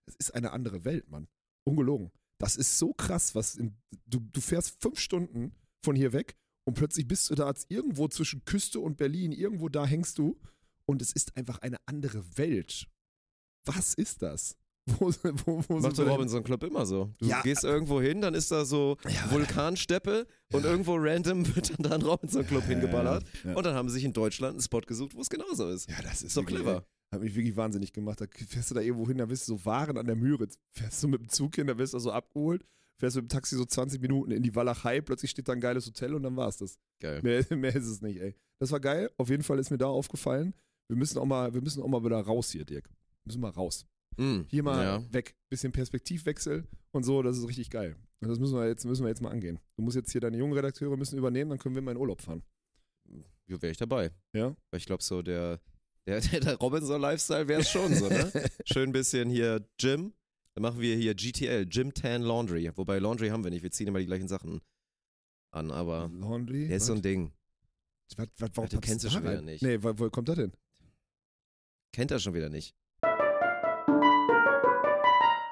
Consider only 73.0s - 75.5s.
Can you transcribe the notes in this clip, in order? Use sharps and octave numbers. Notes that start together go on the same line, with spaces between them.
E5
D5
F5
E5
D4
B5
A#4
C#5
B4
D5
B5
A#5